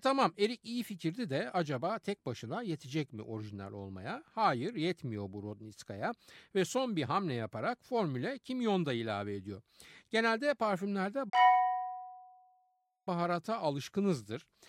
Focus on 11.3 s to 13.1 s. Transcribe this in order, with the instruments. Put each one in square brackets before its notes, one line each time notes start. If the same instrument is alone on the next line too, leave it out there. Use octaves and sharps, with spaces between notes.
[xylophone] F#5 B5 A#6 C#7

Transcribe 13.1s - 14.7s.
baharata alışkınızdır.